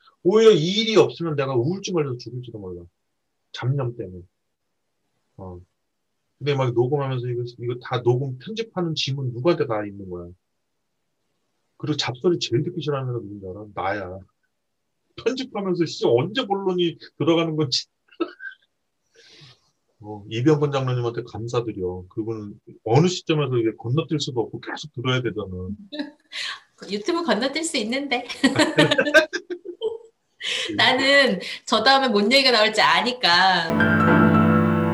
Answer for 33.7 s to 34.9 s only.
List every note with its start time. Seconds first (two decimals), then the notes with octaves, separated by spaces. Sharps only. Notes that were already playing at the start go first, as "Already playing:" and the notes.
Already playing: G2 E3 A3 E4 F6
33.80 G6
34.00 E6
34.07 G2 E3 A3 E4 F6
34.34 E6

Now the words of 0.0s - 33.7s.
오히려 이 일이 없으면 내가 우울증 걸려서 죽을지도 몰라. 잡념 때문에. 어. 근데 막 녹음하면서 이거, 이거 다 녹음 편집하는 짐은 누구한테 다 있는 거야. 그리고 잡소리 제일 듣기 싫어하는 애가 누군지 알아? 나야. 편집하면서 씨 언제 본론이 들어가는 건지. 어, 이병건 장로님한테 감사드려. 그분은 어느 시점에서 이게 건너뛸 수도 없고 계속 들어야 되잖아. 유튜브 건너뛸 수 있는데. 나는 저 다음에 뭔 얘기가 나올지 아니까.